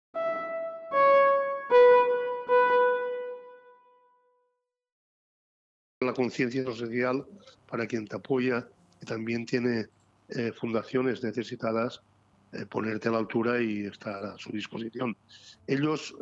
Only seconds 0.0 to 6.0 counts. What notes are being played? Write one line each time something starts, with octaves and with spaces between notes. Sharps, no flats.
E5
C#5
B4
B4